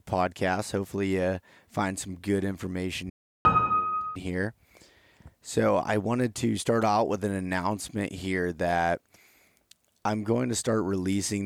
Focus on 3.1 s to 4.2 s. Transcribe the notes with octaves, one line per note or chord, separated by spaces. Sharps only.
D#6